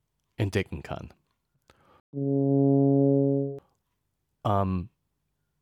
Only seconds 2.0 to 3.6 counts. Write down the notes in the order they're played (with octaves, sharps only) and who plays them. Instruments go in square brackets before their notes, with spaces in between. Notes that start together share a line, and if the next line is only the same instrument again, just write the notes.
[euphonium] C#3